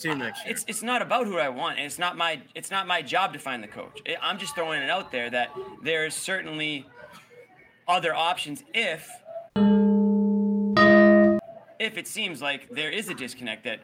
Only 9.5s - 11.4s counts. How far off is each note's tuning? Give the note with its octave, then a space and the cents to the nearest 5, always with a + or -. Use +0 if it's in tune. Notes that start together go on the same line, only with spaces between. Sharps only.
G#3 -35 A4 +0
G#3 +0 F4 -45 D#5 +0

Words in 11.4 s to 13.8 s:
if it seems like there is a disconnect that